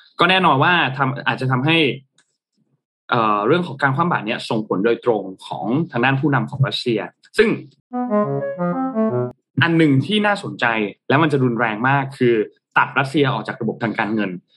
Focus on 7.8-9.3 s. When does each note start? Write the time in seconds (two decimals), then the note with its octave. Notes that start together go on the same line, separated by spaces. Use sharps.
7.93 B3
8.09 G#3
8.25 C#3
8.41 C#5
8.58 F3
8.74 C4
8.92 A3
9.10 B2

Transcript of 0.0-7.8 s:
ก็แน่นอนว่าทำอาจจะทำให้เอ่อเรื่องของการคว่ำบาตรเนี่ยส่งผลโดยตรงของทางด้านผู้นำของรัสเซียซึ่ง